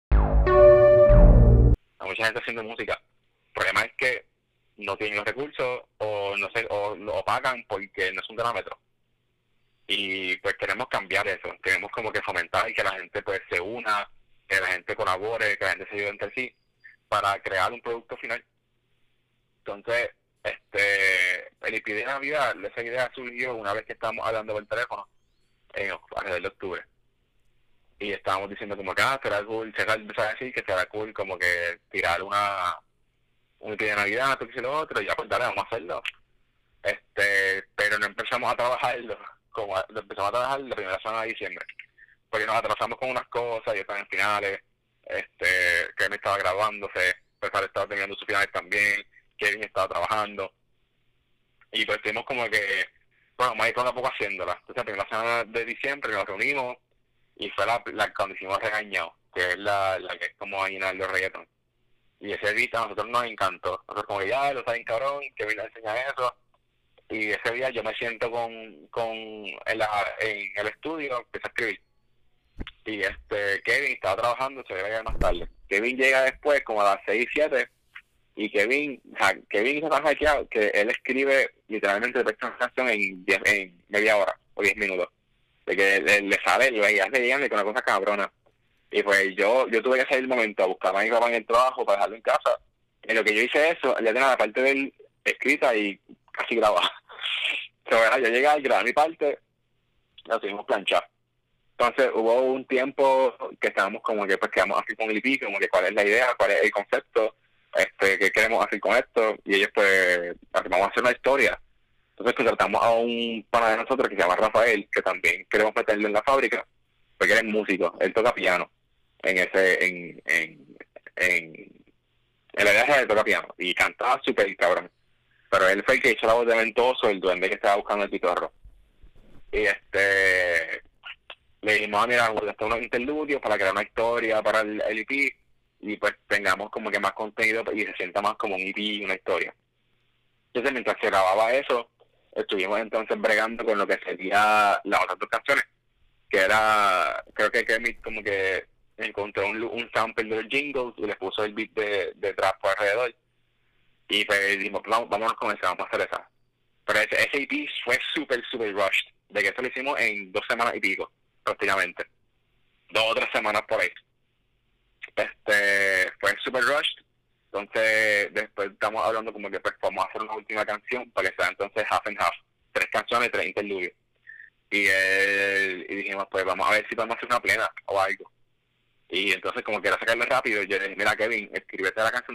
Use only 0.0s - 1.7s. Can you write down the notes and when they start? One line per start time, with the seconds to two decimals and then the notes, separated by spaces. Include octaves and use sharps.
0.12 G#1
0.47 F#4 D5
1.09 E1 A#1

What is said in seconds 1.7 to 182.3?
hay mucha gente haciendo música. El problema es que no tienen los recursos o no sé o lo pagan porque no es un metro y pues queremos cambiar eso, queremos como que fomentar y que la gente pues se una, que la gente colabore, que la gente se ayude entre sí para crear un producto final. Entonces, este, el IP Navidad, esa idea surgió una vez que estábamos hablando por teléfono en alrededor de octubre. Y estábamos diciendo como que, ah, será cool, será, que será cool como que tirar una, un IP de Navidad, tú lo otro, y ya pues dale, vamos a hacerlo. Este, pero no empezamos a trabajarlo como empezamos a trabajar la primera semana de diciembre, porque nos atrasamos con unas cosas, y están en finales, este, Kevin estaba graduándose, Pesar estaba teniendo sus finales también, Kevin estaba trabajando, y pues tuvimos como que, bueno, vamos a ir poco a poco haciéndola. Entonces la primera semana de diciembre nos reunimos, y fue la, la cuando hicimos regañado, que es la, la que es como a los reggaeton. Y ese día a nosotros nos encantó. Nosotros como ya, lo saben cabrón, Kevin nos enseña eso y ese día yo me siento con, con en, la, en el estudio, empecé a escribir. Y este Kevin estaba trabajando, se veía más tarde. Kevin llega después, como a las 6, 7, y Kevin, sea, Kevin está tan hackeado que él escribe literalmente de una canción en, en media hora o 10 minutos. De que le, le hace llegan con una cosa cabrona. Y pues yo yo tuve que salir el momento a buscar a mi papá en el trabajo para dejarlo en casa. En lo que yo hice eso, ya tenía la parte de él escrita y casi grabada. Pero yo llegué a grabar mi parte, lo tuvimos planchado. Entonces hubo un tiempo que estábamos como que pues quedamos así con el IP, como que cuál es la idea, cuál es el concepto, este, qué queremos hacer con esto, y ellos pues vamos a hacer una historia. Entonces pues tratamos a un pana de nosotros que se llama Rafael, que también queremos meterlo en la fábrica, porque él es músico, él toca piano en ese, en, en, en, en la de toca piano, y cantaba súper cabrón pero él fue el que hizo la voz de Ventoso, el duende que estaba buscando el pitorro. Y este le dijimos, ah, mira, voy a hacer unos interludios para crear una historia para el, el EP y pues tengamos como que más contenido y se sienta más como un EP y una historia. Entonces mientras se grababa eso, estuvimos entonces bregando con lo que sería las otras dos canciones, que era, creo que Kermit como que encontró un, un sample de los jingles y le puso el beat de, de trap por alrededor y pues dijimos, vamos, vámonos con esa, vamos a hacer esa. Pero ese, ese EP fue súper, súper rushed. De que eso lo hicimos en dos semanas y pico, prácticamente. Dos o tres semanas por ahí. Este, fue súper rushed. Entonces, después estamos hablando como que pues vamos a hacer una última canción para que sea entonces half and half. Tres canciones, tres interludios. Y, eh, y dijimos, pues vamos a ver si podemos hacer una plena o algo. Y entonces, como que era sacarle rápido, yo le dije, mira, Kevin, escríbete la canción